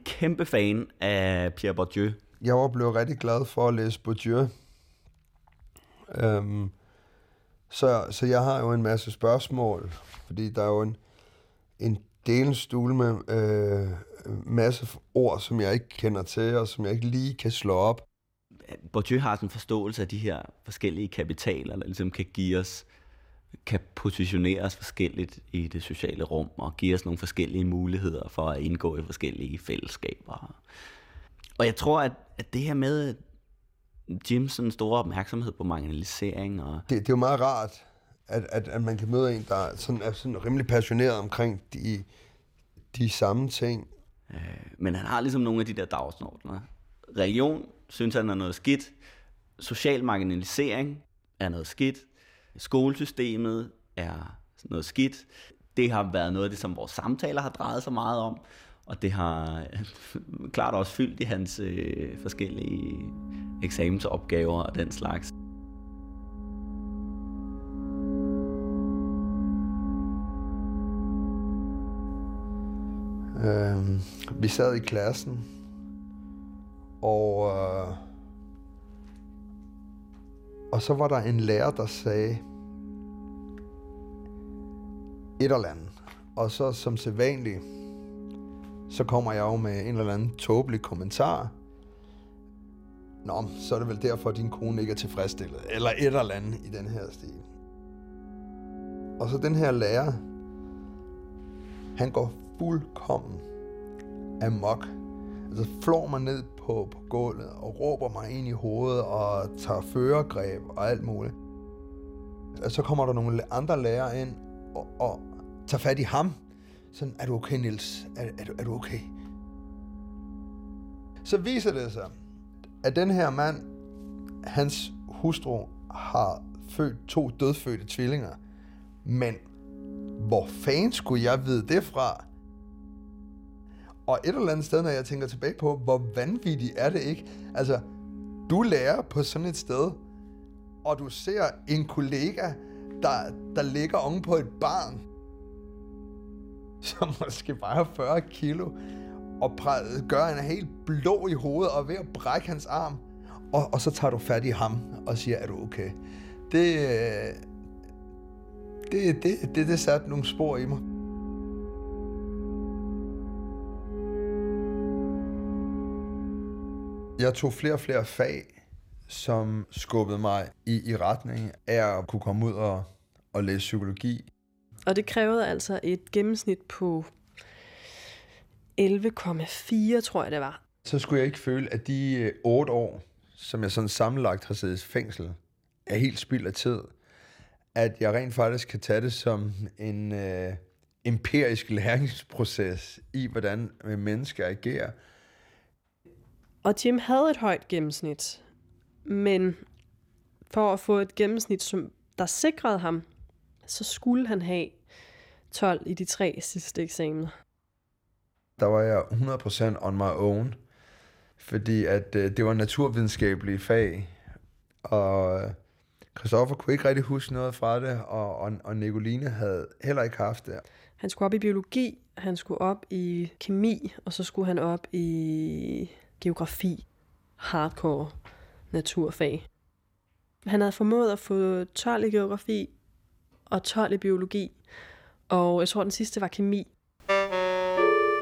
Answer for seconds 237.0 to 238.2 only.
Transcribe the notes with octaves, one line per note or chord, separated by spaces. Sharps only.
G3
F#3
F4 G#4 A4 D5